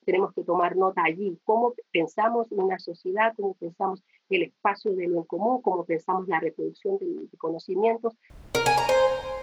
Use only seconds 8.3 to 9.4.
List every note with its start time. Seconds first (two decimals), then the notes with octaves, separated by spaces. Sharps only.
8.55 A#4
8.66 G#5
8.77 A#5
8.89 C5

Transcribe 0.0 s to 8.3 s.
Tenemos que tomar nota allí, cómo pensamos en una sociedad, cómo pensamos el espacio de lo en común, cómo pensamos la reproducción de, conocimientos,